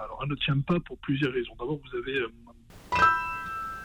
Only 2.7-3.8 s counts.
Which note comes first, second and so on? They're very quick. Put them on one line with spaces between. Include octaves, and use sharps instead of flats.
B5 E7 G6 E6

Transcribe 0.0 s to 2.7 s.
Alors, elle ne tient pas pour plusieurs raisons. D'abord, vous avez euh,